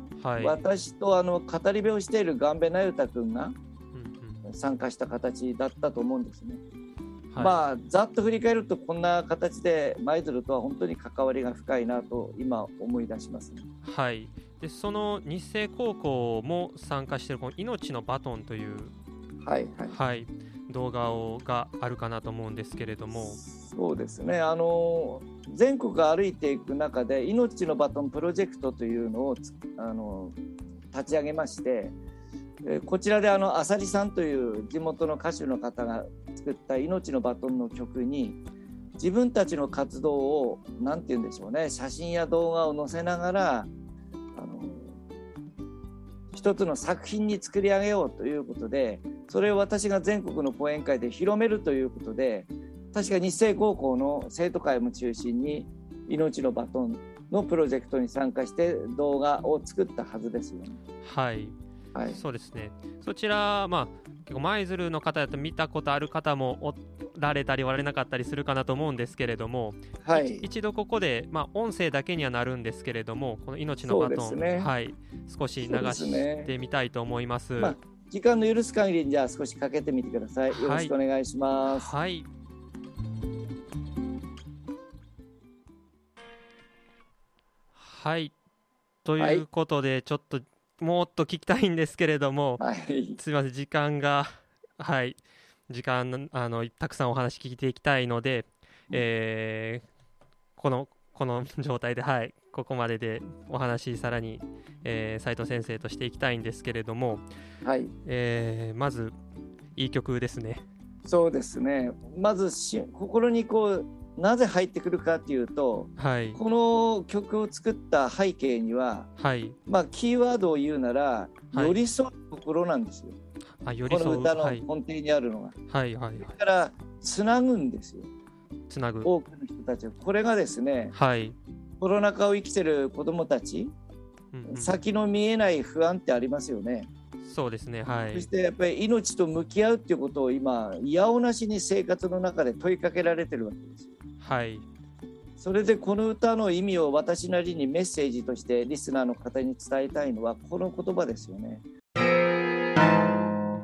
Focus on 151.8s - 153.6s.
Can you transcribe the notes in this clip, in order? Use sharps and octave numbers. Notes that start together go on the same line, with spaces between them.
F3 B3 G#4 A#4 E6 A#6 D7
G#2 E3 A5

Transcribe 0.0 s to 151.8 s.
はい、私とあの語り部をしているガンベナユタ君が参加した形だったと思うんですね。はい、まあざっと振り返るとこんな形で舞鶴とは本当に関わりが深いなと今思い出します、ね、はい。でその日生高校も参加しているこの「命のバトン」という、はいはい。はい、動画をがあるかなと思うんですけれども。そうですね。あの全国歩いていく中で「命のバトンプロジェクト」というのをあの立ち上げましてこちらであのあさりさんという地元の歌手の方が作った「命のバトン」の曲に自分たちの活動を何て言うんでしょうね写真や動画を載せながらあの一つの作品に作り上げようということでそれを私が全国の講演会で広めるということで確か日生高校の生徒会も中心に命のバトンのプロジェクトに参加して動画を作ったはずですよね。はい、はい、そうですねそちら、まあ、結構舞鶴の方だと見たことある方もおられたりおられなかったりするかなと思うんですけれども、はい、一度ここで、まあ、音声だけにはなるんですけれどもこの命のバトン、ね、はい、少し流してみたいと思います。すねまあ、時間の許す限りじゃあ少しかけてみてください。よろしくお願いします。はい、はい、ということで、ちょっともっと聞きたいんですけれども、はい、すみません、時間が、はい、時間あのたくさんお話聞いていきたいので、えー、このこの状態で、はい、ここまででお話さらに、えー、斉藤先生としていきたいんですけれども、はい。えー、まずいい曲ですね。そうですね。まずし心にこうなぜ入ってくるかっていうと、はい、この曲を作った背景には、はい、まあキーワードを言うなら、寄り添うところなんですよ。この歌の根底にあるのが。はいはい、だからつなぐんですよ。つなぐ。多くの人たちこれがですね、はい、コロナ禍を生きてる子どもたち、うんうん、先の見えない不安ってありますよね。そうですね、はい、そしてやっぱり命と向き合うっていうことを今いやおなしに生活の中で問いかけられてるわけです。はい、それでこの歌の意味を私なりにメッセージとしてリスナーの方に伝えたいのはこの言葉ですよね。